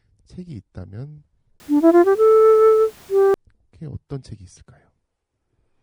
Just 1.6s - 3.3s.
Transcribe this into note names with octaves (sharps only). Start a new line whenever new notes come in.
D4
E4
F4
G4
A4
G4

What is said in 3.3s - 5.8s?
그게 어떤 책이 있을까요?